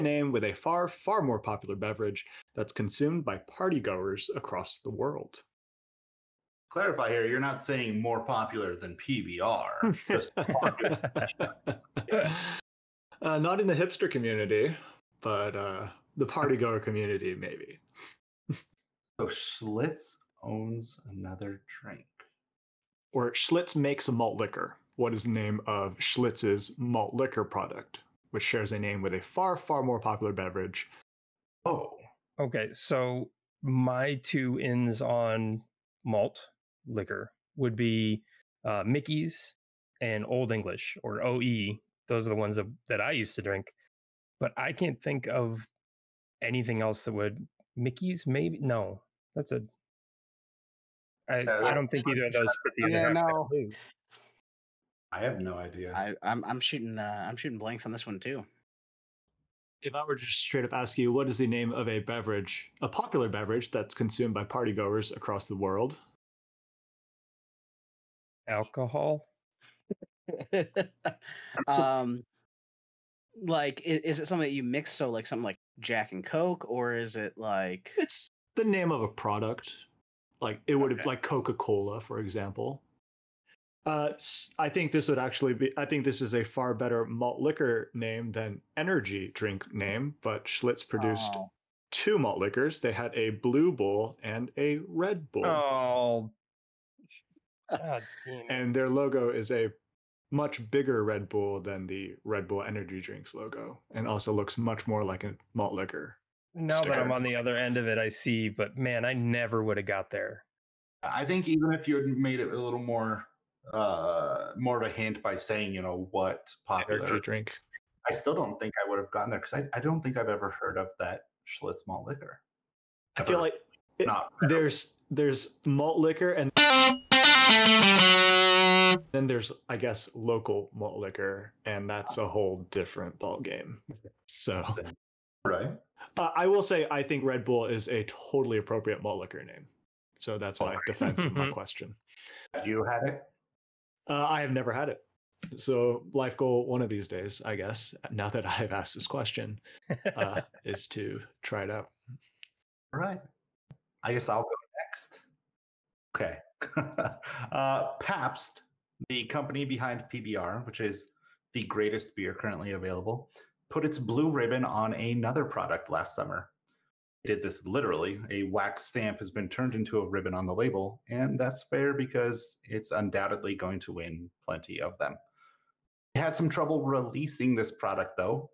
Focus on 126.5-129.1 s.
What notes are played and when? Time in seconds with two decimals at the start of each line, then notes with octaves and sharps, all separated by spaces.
126.58 D4
126.70 C4
127.12 C4
127.23 D4
127.35 C4
127.50 A3
127.66 A3
127.83 G3
127.99 F#3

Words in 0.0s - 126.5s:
name with a far, far more popular beverage that's consumed by partygoers across the world? Clarify here, you're not saying more popular than PBR, just popular. Uh, not in the hipster community, but uh, the party goer community, maybe. So Schlitz owns another drink. Or Schlitz makes a malt liquor. What is the name of Schlitz's malt liquor product, which shares a name with a far, far more popular beverage? Oh, Okay, so my two ins on malt liquor would be uh, Mickey's and Old English or OE. Those are the ones that, that I used to drink. But I can't think of anything else that would. Mickey's, maybe? No, that's a. I, Yeah, I don't think either of those fit the Yeah, no. I have no idea. I, I'm I'm shooting uh, I'm shooting blanks on this one too. If I were to just straight up ask you, what is the name of a beverage, a popular beverage that's consumed by partygoers across the world? Alcohol? um, like is, is it something that you mix? So like something like Jack and Coke, or is it like It's the name of a product. Like it would have, Okay. like Coca Cola, for example. Uh, s- I think this would actually be. I think this is a far better malt liquor name than energy drink name. But Schlitz produced two malt liquors. They had a Blue Bull and a Red Bull, Oh. God and their logo is a much bigger Red Bull than the Red Bull energy drinks logo, and also looks much more like a malt liquor. Now that I'm on the other end of it, I see, but man, I never would have got there. I think even if you had made it a little more uh more of a hint by saying, you know, what popular Energy drink. I still don't think I would have gotten there because I, I don't think I've ever heard of that Schlitz malt liquor. I feel like it- Not there's there's malt liquor and